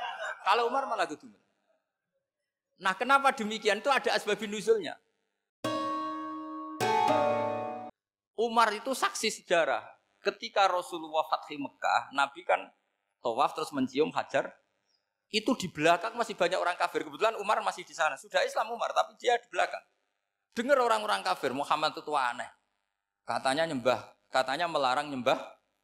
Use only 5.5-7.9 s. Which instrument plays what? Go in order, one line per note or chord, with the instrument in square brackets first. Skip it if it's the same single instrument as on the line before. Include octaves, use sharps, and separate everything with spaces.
[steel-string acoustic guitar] D#4 [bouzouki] C#5
[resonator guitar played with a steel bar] A3 A4 [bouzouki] F#4 G#4 [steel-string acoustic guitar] F#5
[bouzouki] A2 [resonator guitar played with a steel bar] A#3 D4 D#5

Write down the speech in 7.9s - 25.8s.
Umar itu saksi sejarah. Ketika Rasulullah Fathi Mekah, Nabi kan tawaf terus mencium hajar. Itu di belakang masih banyak orang kafir. Kebetulan Umar masih di sana. Sudah Islam Umar, tapi dia di belakang. Dengar orang-orang kafir, Muhammad itu aneh. Katanya nyembah, katanya melarang nyembah